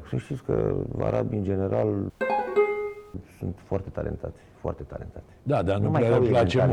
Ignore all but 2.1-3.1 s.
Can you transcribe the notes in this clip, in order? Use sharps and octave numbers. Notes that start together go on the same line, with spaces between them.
C5
G#5
B4
F#4
G#4